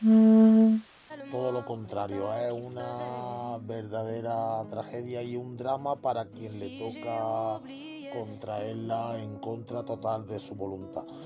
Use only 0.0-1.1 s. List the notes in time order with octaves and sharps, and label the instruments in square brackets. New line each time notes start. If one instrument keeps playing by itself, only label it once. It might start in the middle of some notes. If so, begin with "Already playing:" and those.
[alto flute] A3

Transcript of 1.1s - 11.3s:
Todo lo contrario, es una verdadera tragedia y un drama para quien le toca contraerla en contra total de su voluntad.